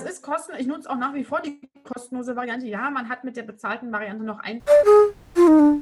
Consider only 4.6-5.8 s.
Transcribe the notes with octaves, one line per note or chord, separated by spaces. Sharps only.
D5
G#4
F4
D#4
D4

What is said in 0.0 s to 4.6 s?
ist kostenlos. Ich nutze auch nach wie vor die kostenlose Variante. Ja, man hat mit der bezahlten Variante noch ein,